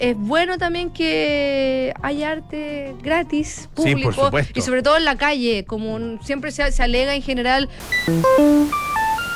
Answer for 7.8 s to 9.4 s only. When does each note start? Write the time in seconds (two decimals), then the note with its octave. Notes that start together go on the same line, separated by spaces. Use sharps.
7.92 B6
8.08 E3
8.24 C5
8.38 D4
8.72 D6
8.96 A5
9.18 F6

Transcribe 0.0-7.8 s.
es bueno también que haya arte gratis, Sí, por público, supuesto. y sobre todo en la calle, como siempre se, se alega en general,